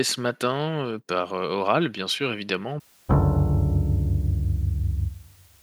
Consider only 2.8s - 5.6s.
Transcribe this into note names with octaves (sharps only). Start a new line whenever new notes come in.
G1 C#2 F#2 D3